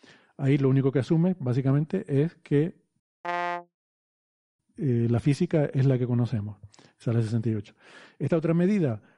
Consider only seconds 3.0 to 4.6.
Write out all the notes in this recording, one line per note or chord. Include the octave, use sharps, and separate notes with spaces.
F3